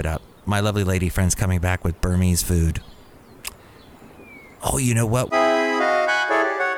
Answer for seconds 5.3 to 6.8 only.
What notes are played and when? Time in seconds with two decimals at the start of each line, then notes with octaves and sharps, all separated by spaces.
5.32 C4 E4 G#4 E5 B5 D#6
5.79 F#4 D#5 F5
6.08 F#5 G#5 B5 C#6 F#6 G6
6.29 E4 G#4 A4 C#5 D5
6.42 G4
6.59 C#5 F#5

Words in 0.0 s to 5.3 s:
it up. My lovely lady friend's coming back with Burmese food. Oh, you know what?